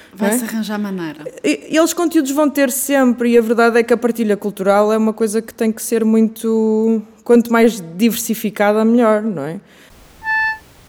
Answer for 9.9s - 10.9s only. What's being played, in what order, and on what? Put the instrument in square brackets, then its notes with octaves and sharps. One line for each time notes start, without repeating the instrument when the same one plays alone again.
[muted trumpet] A5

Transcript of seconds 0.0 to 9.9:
Vai-se é? arranjar maneira. E, eles conteúdos vão ter sempre, e a verdade é que a partilha cultural é uma coisa que tem que ser muito quanto mais diversificada, melhor, não é?